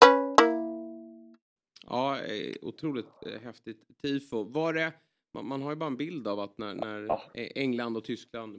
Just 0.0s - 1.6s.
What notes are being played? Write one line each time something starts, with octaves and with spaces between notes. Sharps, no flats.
C#4 B4
A#3 E4